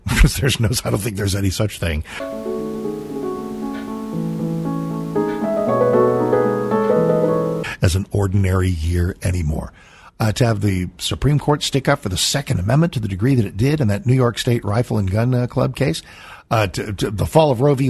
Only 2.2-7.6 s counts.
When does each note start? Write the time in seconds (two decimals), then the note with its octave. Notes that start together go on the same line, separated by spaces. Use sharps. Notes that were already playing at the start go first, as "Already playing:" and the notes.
Already playing: C#4 C#5 E5
2.32 A3
2.45 F#4 A4
2.58 D#3
2.75 F#4
2.83 D#3 G#4
3.10 C#4
3.15 G#4
3.23 F#4
3.36 A3
3.62 C#4
3.87 A3
4.13 E3
4.39 E3
4.65 C#4
4.90 A3
5.15 D#4 G#4
5.41 G#3 E5
5.57 D#5
5.67 B2 C#5
5.81 B4
5.93 B2 F#4 A4
6.19 D#4
6.32 G#4 B4
6.44 G#3
6.71 G#3 A4 C#5
6.90 B4 D#5
6.96 E3
7.09 B4 D#5
7.22 D#4 B4
7.28 A4 C#5